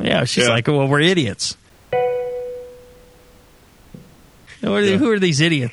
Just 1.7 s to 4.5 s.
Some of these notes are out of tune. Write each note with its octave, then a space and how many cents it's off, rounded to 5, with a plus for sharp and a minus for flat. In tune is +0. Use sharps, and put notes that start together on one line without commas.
B4 +0 F#5 +0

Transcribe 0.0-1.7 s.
Yeah, she's Yeah. like, well, we're idiots.